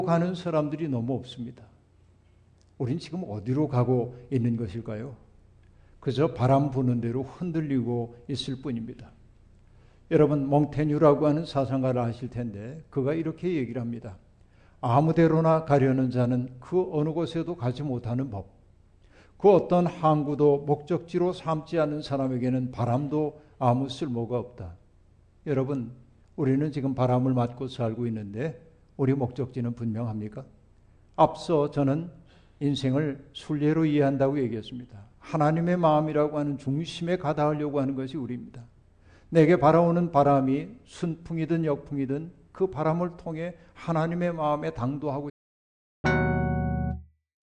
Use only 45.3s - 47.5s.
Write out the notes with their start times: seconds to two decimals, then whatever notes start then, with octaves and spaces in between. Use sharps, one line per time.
46.04 D#2 B2 F#3 F#4 F#5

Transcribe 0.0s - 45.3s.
가는 사람들이 너무 없습니다. 우린 지금 어디로 가고 있는 것일까요? 그저 바람 부는 대로 흔들리고 있을 뿐입니다. 여러분 몽테뉴라고 하는 사상가를 아실 텐데 그가 이렇게 얘기를 합니다. 아무데로나 가려는 자는 그 어느 곳에도 가지 못하는 법. 그 어떤 항구도 목적지로 삼지 않는 사람에게는 바람도 아무 쓸모가 없다. 여러분, 우리는 지금 바람을 맞고 살고 있는데 우리 목적지는 분명합니까? 앞서 저는 인생을 순례로 이해한다고 얘기했습니다. 하나님의 마음이라고 하는 중심에 가닿으려고 하는 것이 우리입니다. 내게 바라오는 바람이 순풍이든 역풍이든 그 바람을 통해 하나님의 마음에 당도하고